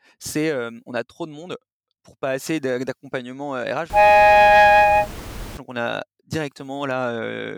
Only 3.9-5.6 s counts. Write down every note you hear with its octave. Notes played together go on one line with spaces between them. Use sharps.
D#5 G#5